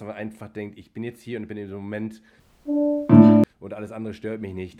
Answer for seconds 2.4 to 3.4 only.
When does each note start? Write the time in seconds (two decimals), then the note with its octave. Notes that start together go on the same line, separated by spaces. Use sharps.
2.67 D4
3.09 A2 D4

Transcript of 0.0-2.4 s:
aber einfach denkt, ich bin jetzt hier und bin in diesem Moment